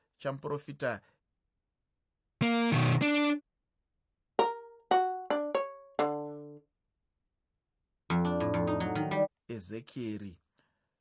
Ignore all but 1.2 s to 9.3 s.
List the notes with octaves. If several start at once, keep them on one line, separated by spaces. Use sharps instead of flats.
A#3
B2 D#3
D4
A#4
F#4
D4
C#5
D3
F2
D4
A2
F2
D#4
F#3
D#3
G3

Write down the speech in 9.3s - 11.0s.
ezekieri.